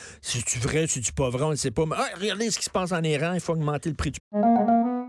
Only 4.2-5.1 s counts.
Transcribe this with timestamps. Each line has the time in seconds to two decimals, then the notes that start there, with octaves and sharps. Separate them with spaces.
4.34 G#3
4.43 A#3 F5
4.56 G#3 F#5
4.64 A#3 F5
4.83 B3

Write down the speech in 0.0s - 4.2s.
C'est-tu vrai, c'est-tu pas vrai, on ne sait pas. Mais ah, regardez ce qui se passe en Iran, il faut augmenter le prix du